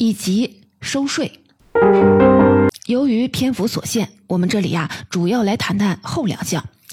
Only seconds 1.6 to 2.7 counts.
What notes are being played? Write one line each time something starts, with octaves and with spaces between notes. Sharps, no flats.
A#4
G3 G#4
G2 A#4
C4 C5
G2 A#4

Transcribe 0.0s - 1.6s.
以及收税。